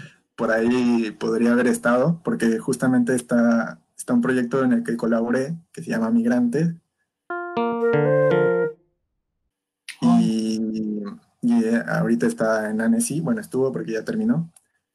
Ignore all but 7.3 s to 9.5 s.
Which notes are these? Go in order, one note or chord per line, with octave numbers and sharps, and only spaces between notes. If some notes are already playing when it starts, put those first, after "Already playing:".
Already playing: F4
A#3
A#4
D3
C5
F3 A#4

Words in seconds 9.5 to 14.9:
Y, eh, ahorita está en Annecy, bueno, estuvo porque ya terminó,